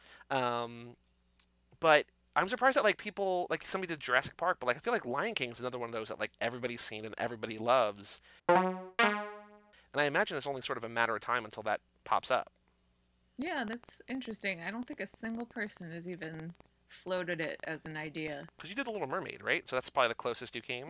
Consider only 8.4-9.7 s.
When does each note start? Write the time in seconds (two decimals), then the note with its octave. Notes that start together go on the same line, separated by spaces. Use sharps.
8.49 F3
8.55 F#3
8.99 A#3
9.03 G#3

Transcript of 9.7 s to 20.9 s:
and I imagine it's only sort of a matter of time until that pops up. yeah, that's interesting. I don't think a single person has even floated it as an idea. Because you did The Little Mermaid, right? So that's probably the closest you came.